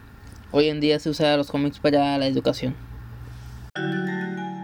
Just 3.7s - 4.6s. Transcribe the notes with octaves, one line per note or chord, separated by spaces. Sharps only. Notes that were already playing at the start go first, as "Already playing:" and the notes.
D3 F#3 G3 E4 F#4 G4
F#4 A6
A3 A#6
F#6
G#5